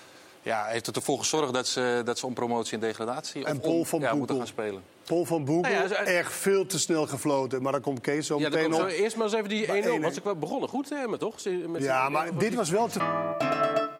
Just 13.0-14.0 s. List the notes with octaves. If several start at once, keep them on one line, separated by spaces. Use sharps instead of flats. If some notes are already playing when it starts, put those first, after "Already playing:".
Already playing: G#2 E3 B3 D5
E2 D3 A3 C4 E5
E5
E5
E5